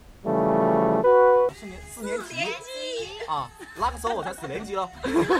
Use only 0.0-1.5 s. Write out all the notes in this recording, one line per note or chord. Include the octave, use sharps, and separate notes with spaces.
C#3 E3 F3 G3 A3
F#4 B4